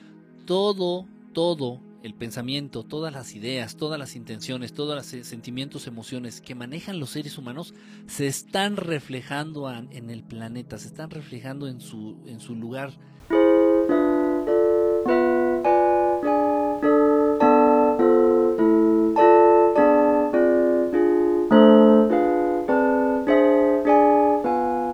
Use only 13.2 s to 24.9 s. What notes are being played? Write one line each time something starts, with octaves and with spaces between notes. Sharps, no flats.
E4 G#4 C5
D4 F4 B4 E5
F4 A4 D5
B3 F4 B4 E5
F4 B4 D5 G#5
D4 G#4 D5 G#5
D4 A4 D5
B3 D4 A4 D5 A5
B3 F4 A4 C5
A3 E4 A4
F4 A4 D5 A5
B3 D4 G#4 D5 A5
C4 F4 G#4 D5
D4 F4 G#4
A3 D4 A4 C5
D4 F4 G#4 B4 F5
C4 G#4 B4 D5 A5
D4 G#4 C5 E5
D4 G#4 D5 G#5
B3 F4 B4 F5 G#5